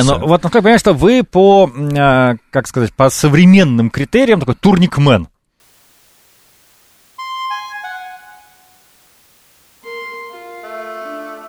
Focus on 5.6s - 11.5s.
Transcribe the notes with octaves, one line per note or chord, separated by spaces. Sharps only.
C6
G#5
F#5
A#4 C6
F4
A3
D4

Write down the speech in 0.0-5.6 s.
Не, ну вот, ну, как понимаешь, что вы по, как сказать, по современным критериям такой турникмен.